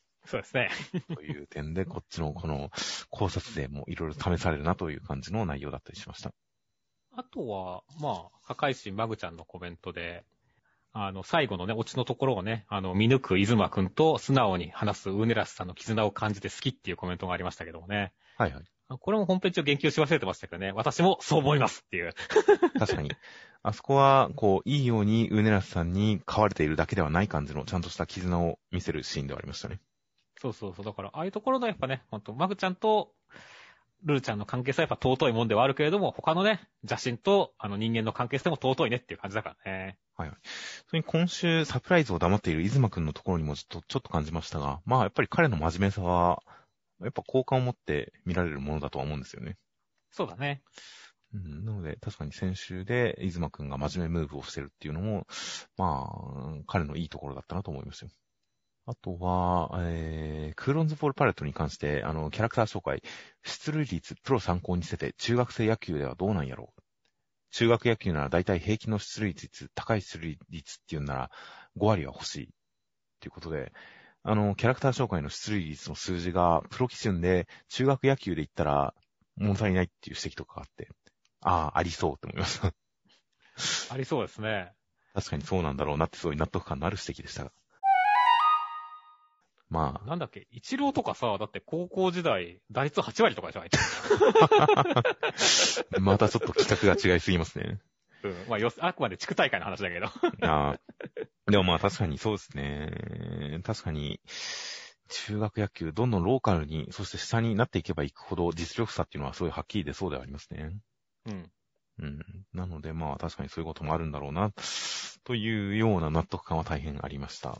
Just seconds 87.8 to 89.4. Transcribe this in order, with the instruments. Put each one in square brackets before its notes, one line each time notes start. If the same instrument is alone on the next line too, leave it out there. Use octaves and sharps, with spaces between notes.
[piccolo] G5
F#5
G#5
B5
A#5
D#6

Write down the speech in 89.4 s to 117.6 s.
まあ。なんだっけ、一郎とかさ、だって高校時代、打率8割とかじゃない？またちょっと企画が違いすぎますね。うん。まあ、よ、あくまで地区大会の話だけど。ああ。でもまあ確かにそうですね。確かに、中学野球、どんどんローカルに、そして下になっていけばいくほど実力差っていうのはすごいはっきり出そうではありますね。うん。うん。なので、まあ確かにそういうこともあるんだろうな、というような納得感は大変ありました。